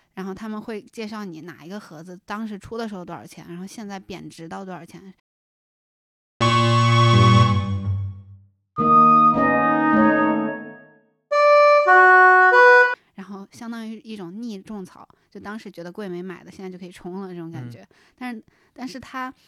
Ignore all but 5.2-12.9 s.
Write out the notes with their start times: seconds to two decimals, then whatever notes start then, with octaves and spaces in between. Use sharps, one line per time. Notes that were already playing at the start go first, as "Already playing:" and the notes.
6.41 A#2 C#6
7.13 G2
8.78 D#3 A#3 D#4 D#6
9.34 B3 C#4 D#4 D#5
9.93 A3 C#5
11.32 D5
11.87 F#4
12.52 B4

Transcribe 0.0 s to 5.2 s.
然后他们会介绍你哪一个盒子当时出的时候多少钱，然后现在贬值到多少钱，